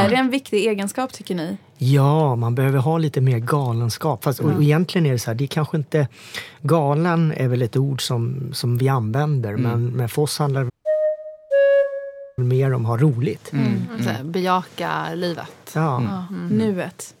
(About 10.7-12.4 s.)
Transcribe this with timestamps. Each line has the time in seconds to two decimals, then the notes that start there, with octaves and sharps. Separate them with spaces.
10.86 D#5
11.51 C#5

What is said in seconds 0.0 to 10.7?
Är det en viktig egenskap tycker ni? Ja, man behöver ha lite mer galenskap. Fast, och, och egentligen är det så här, det är kanske inte... Galen är väl ett ord som, som vi använder, men, men för oss handlar det